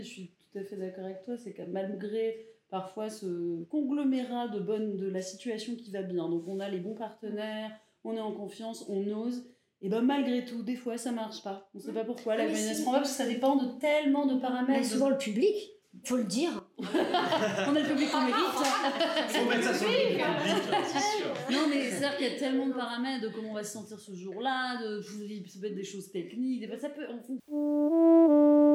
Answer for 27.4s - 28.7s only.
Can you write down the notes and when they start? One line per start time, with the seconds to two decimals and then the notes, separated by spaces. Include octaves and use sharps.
27.51 D4
27.89 E4
28.27 D4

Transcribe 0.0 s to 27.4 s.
je suis tout à fait d'accord avec toi, c'est que malgré parfois ce conglomérat de bonnes de la situation qui va bien, donc on a les bons partenaires, on est en confiance, on ose. Et ben malgré tout, des fois ça marche pas. On sait pas pourquoi. La ah, si... parce que ça dépend de tellement de paramètres. Mais souvent le public, faut le dire. On a le public qu'on mérite. Faut mettre ça sur le public, c'est sûr. Non, mais c'est-à-dire qu'il y a tellement de paramètres de comment on va se sentir ce jour-là, de ça peut être des choses techniques, des fois, ça peut, on ne